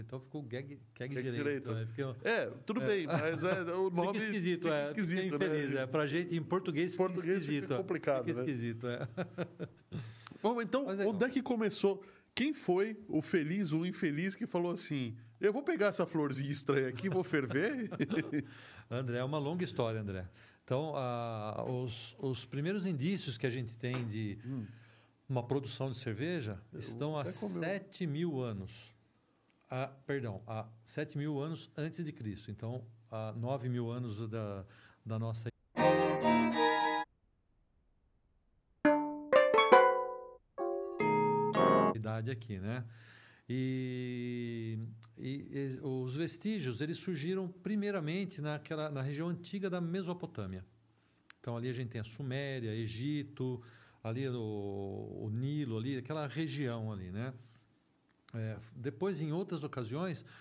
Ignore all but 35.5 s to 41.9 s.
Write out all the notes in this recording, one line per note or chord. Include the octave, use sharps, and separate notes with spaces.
F2 D#3 D#4 G4 C5
D#2 A#2 D#4 E4
D#4 A#4 G#5 B5 A#6
D4
C5 D5
A4 C#6
F#4 B4 C5 B5
F4 G4 C#5
B2 D#3 A3 G#4 A#5
F#2 C3 E3 G#3 A#3 C5 C#6